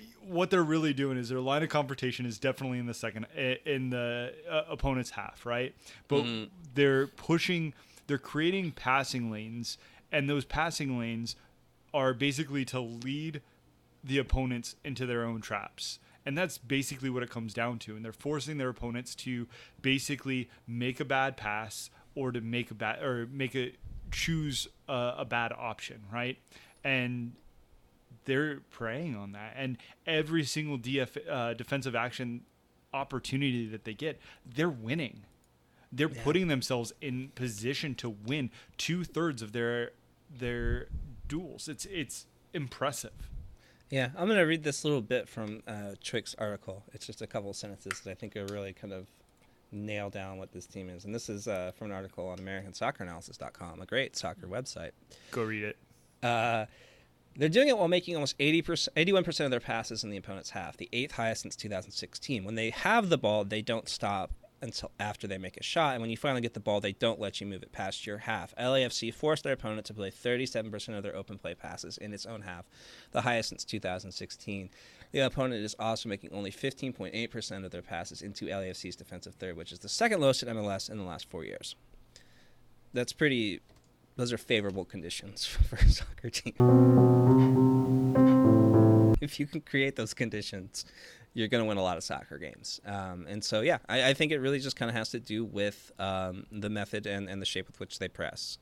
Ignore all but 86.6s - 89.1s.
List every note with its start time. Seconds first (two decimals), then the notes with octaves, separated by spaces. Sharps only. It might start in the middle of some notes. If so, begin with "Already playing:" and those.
Already playing: B2
86.68 C4
86.97 B2
87.27 C3
87.56 C3
87.86 C3
88.15 C4
88.44 A2
88.74 A2